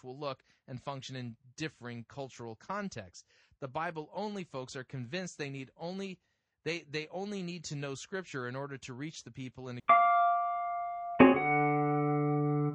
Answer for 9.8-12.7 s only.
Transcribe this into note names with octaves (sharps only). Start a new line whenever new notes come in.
F5 D6
C4 F#4 G#4 C#5
D3 F#5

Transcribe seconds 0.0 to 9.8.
will look and function in differing cultural contexts. The Bible only folks are convinced they need only they they only need to know scripture in order to reach the people in a